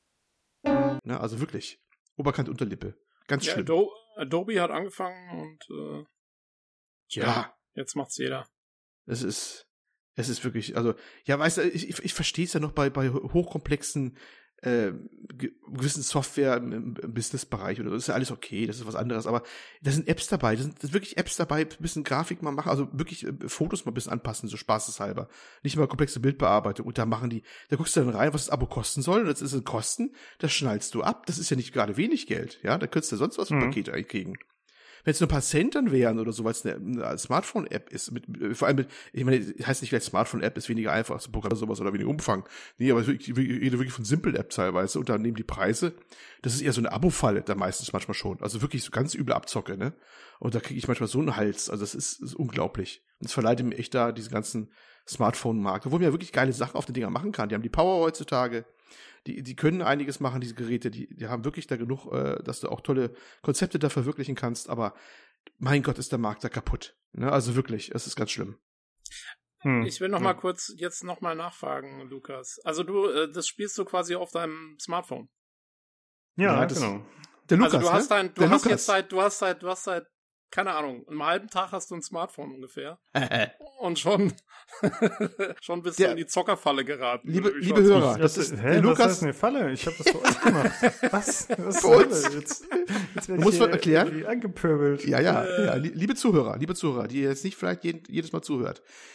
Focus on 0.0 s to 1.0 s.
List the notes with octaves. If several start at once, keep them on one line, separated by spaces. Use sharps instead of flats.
C3 C#4 D4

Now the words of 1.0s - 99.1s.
Ne? Also wirklich. Oberkant, Unterlippe. Ganz ja, schlimm. Adobe, Adobe hat angefangen und äh, ja. ja, jetzt macht's jeder. Es ist, es ist wirklich, also, ja, weißt du, ich, ich, ich verstehe es ja noch bei, bei hochkomplexen äh, gewissen Software im, im Businessbereich oder so, das ist ja alles okay, das ist was anderes, aber da sind Apps dabei, da sind, da sind wirklich Apps dabei, ein bisschen Grafik mal machen, also wirklich äh, Fotos mal ein bisschen anpassen, so spaßeshalber. Nicht mal komplexe Bildbearbeitung. Und da machen die, da guckst du dann rein, was das Abo kosten soll, und das ist ein Kosten, das schnallst du ab, das ist ja nicht gerade wenig Geld, ja, da könntest du sonst was für mhm. Pakete eigentlich kriegen wenn es nur ein paar Cent dann wären oder so, weil es eine, eine Smartphone-App ist, mit, vor allem mit, ich meine, heißt nicht vielleicht Smartphone-App ist weniger einfach zu programmieren sowas oder weniger Umfang. Nee, aber ich rede wirklich von Simple-App teilweise und dann nehmen die Preise. Das ist eher so eine Abo-Falle, da meistens manchmal schon. Also wirklich so ganz übel Abzocke, ne? Und da kriege ich manchmal so einen Hals. Also das ist, ist unglaublich. Und es verleiht mir echt da diese ganzen Smartphone-Markt, wo man ja wirklich geile Sachen auf den Dinger machen kann. Die haben die Power heutzutage die, die können einiges machen, diese Geräte, die, die haben wirklich da genug, äh, dass du auch tolle Konzepte da verwirklichen kannst, aber mein Gott, ist der Markt da kaputt. Ne? Also wirklich, es ist ganz schlimm. Hm. Ich will noch mal kurz jetzt noch mal nachfragen, Lukas. Also du, äh, das spielst du quasi auf deinem Smartphone. Ja, ja das, genau. Der Lukas, also du hast dein, du hast Lukas. jetzt seit, du hast seit, du hast seit keine Ahnung, einen halben Tag hast du ein Smartphone ungefähr. und schon, schon bist der, du in die Zockerfalle geraten. Liebe, liebe Hörer, das ist, hä, der Lukas. Das ist eine Falle. Ich habe das für euch gemacht. Was? Was für uns? Jetzt, jetzt muss man erklären. Angepöbelt. Ja, ja, äh. ja. Liebe Zuhörer, liebe Zuhörer, die jetzt nicht vielleicht jedes Mal zuhört.